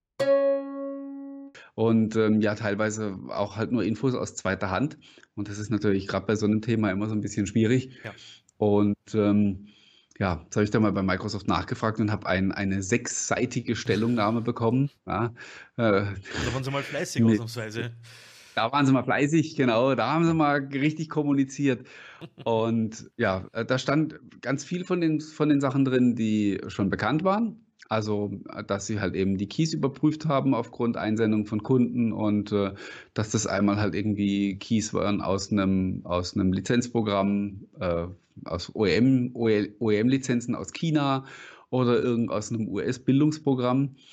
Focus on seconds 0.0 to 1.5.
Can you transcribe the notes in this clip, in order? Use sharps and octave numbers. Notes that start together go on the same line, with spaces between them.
C#4 C#5